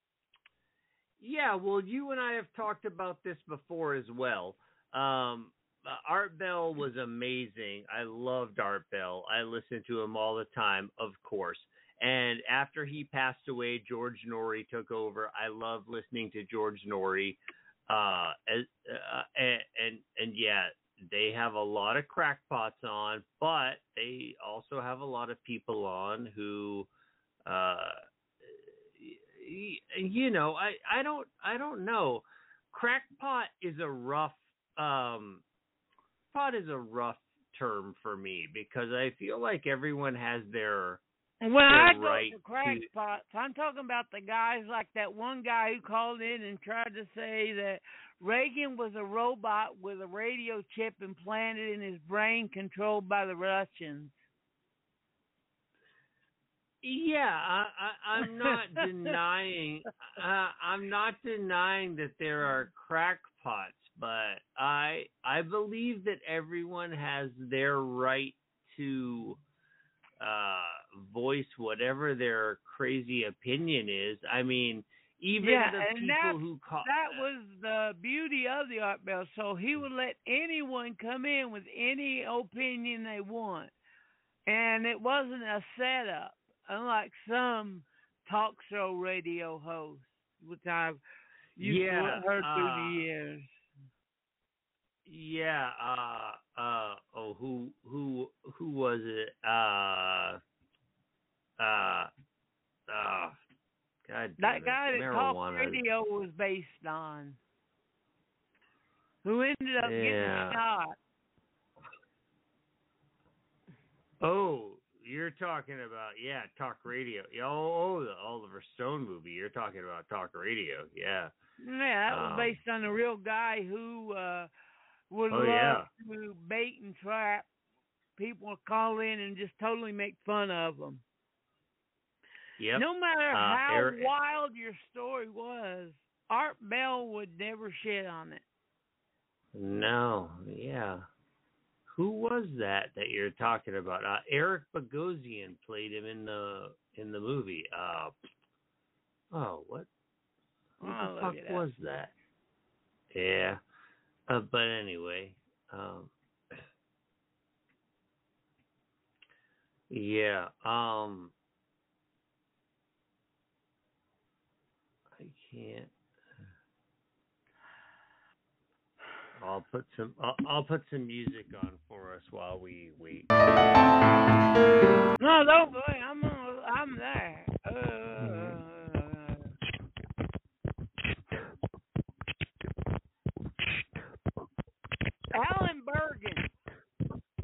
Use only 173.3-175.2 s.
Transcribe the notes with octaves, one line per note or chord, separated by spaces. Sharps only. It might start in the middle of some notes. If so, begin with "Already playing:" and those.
Already playing: A2 A3 D5
D#5
A3
F#5
C4 A5
A2
A2
A#3
G3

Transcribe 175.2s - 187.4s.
No, don't worry. I'm on, I'm there. Uh, Alan Bergen.